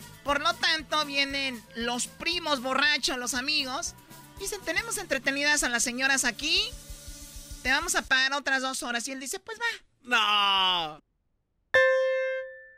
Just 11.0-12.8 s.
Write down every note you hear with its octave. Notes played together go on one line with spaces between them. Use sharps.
C5 A6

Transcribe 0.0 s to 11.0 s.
Por lo tanto, vienen los primos borrachos, los amigos. Dicen, tenemos entretenidas a las señoras aquí. Te vamos a pagar otras dos horas. Y él dice, pues va. No.